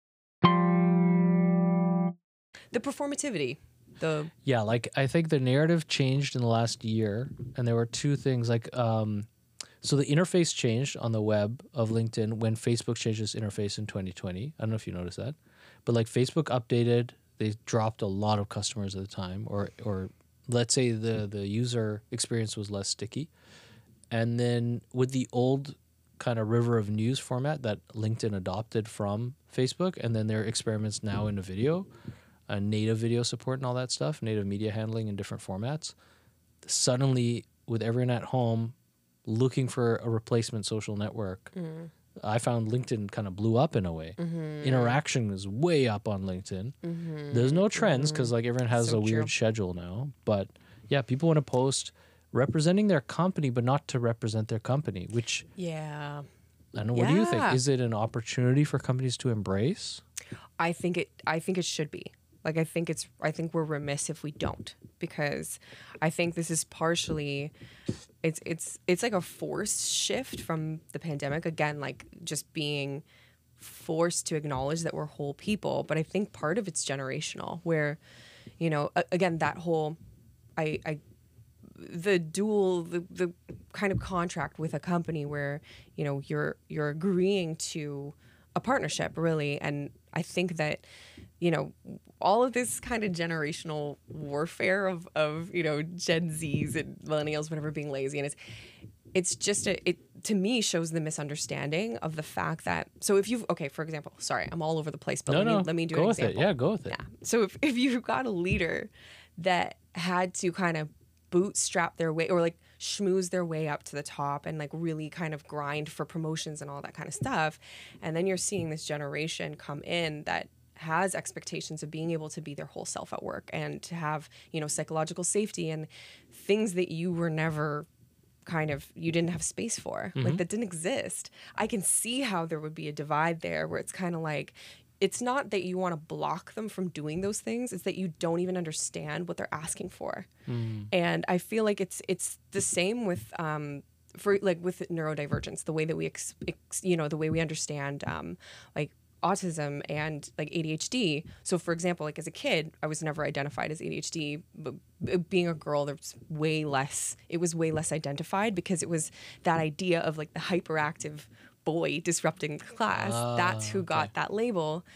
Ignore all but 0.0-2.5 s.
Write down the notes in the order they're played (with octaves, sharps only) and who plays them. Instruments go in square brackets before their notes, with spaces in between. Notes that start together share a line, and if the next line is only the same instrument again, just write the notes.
[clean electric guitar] F3 G3 C6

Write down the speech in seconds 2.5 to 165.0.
the performativity. The Yeah, like I think the narrative changed in the last year, and there were two things. Like, um, so the interface changed on the web of LinkedIn when Facebook changed its interface in 2020. I don't know if you noticed that, but like Facebook updated, they dropped a lot of customers at the time, or or let's say the the user experience was less sticky, and then with the old kind of river of news format that LinkedIn adopted from Facebook, and then their experiments now into video, uh, native video support and all that stuff, native media handling in different formats. Suddenly, with everyone at home, looking for a replacement social network. Mm. I found LinkedIn kind of blew up in a way. Mm-hmm. Interaction is way up on LinkedIn. There's no trends because like everyone has So a weird true. schedule now. But yeah, people want to post representing their company, but not to represent their company. Which Yeah. I don't know. What do you think? Is it an opportunity for companies to embrace? I think it I think it should be. Like I think it's I think we're remiss if we don't because I think this is partially it's it's it's like a forced shift from the pandemic. Again like just being forced to acknowledge that we're whole people but I think part of it's generational where you know a- again that whole I I the dual the, the kind of contract with a company where you know you're you're agreeing to a partnership really and i think that you know all of this kind of generational warfare of of you know gen z's and millennials whatever being lazy and it's it's just a it to me shows the misunderstanding of the fact that so if you've okay for example sorry i'm all over the place but No, let, no. me, let me do go an with example it. Yeah, go with it. yeah. So if, if you've got a leader that had to kind of bootstrap their way or like schmooze their way up to the top and like really kind of grind for promotions and all that kind of stuff, and then you're seeing this generation come in that has expectations of being able to be their whole self at work and to have, you know, psychological safety and things that you were never kind of you didn't have space for like mm-hmm. that didn't exist. I can see how there would be a divide there where it's kind of like it's not that you want to block them from doing those things it's that you don't even understand what they're asking for and i feel like it's it's the same with um for like with neurodivergence the way that we ex, ex, you know the way we understand um like autism and like ADHD. So for example, like as a kid, I was never identified as ADHD, but being a girl there's way less it was way less identified because it was that idea of like the hyperactive boy disrupting the class. That's who got that label.